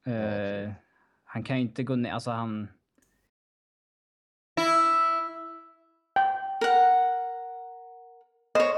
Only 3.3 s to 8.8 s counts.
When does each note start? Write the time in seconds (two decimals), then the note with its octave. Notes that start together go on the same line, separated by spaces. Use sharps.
4.57 E4
6.16 G5
6.61 A#4 F#5
8.55 C5 C#5 D#5